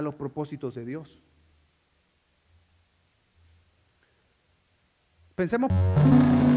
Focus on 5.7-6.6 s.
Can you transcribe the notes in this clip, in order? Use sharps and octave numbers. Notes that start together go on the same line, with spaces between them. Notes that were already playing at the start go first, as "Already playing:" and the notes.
Already playing: F#2
D3
C4
B3 C#4
B3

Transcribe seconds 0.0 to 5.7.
los propósitos de Dios. Pensemos